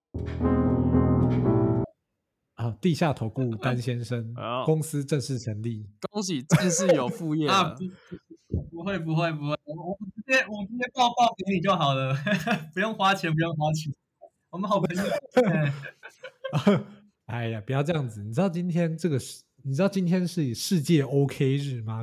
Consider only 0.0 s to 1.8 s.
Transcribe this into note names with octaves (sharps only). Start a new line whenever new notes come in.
E1
E2 B2 G#3 C4
E1
E2 B2 G#3 C4
B1
A2 E3 G3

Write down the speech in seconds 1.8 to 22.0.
啊，地下投顾 丹先生 哦公司正式成立。恭喜正式有副业 啊，了不，不会不会不会，我我直接我直接报报给你就好了，不用花钱不用花钱，我们好朋友。对哎呀，不要这样子！你知道今天这个是，你知道今天是世界 OK 日吗？